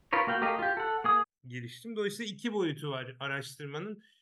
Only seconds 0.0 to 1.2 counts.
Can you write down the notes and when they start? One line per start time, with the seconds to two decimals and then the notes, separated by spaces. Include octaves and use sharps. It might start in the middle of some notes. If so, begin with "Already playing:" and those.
0.13 F4 A#4 B4 C#5
0.27 A#3 F#4 F5 G5
0.41 A3 G4 A#4 D#5 F5
0.59 F4 G4
0.77 A4 F#5
1.04 A#3 G#4 D#6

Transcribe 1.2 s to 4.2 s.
giriştim. Dolayısıyla iki boyutu var araştırmanın.